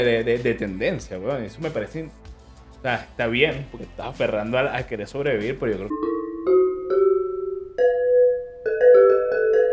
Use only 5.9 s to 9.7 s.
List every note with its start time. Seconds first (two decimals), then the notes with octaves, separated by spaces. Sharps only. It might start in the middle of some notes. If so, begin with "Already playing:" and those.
Already playing: D#4
6.03 E4
6.47 F#4
6.90 G4
7.78 B4
8.66 A4
8.81 B4
8.94 G4
9.10 A4
9.32 A4
9.53 B4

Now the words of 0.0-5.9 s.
de, de- de tendencia, weón. Y Eso me parece o sea, está bien, porque estás aferrando a, a querer sobrevivir, pero yo creo